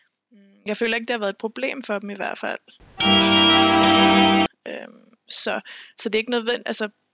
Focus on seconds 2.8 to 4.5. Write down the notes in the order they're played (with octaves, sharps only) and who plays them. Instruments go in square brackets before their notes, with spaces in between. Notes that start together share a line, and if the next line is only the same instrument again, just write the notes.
[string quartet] G2 G3 A#3 E4 G4 [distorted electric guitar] A#4
[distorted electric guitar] B4
A#4
D#4
D#4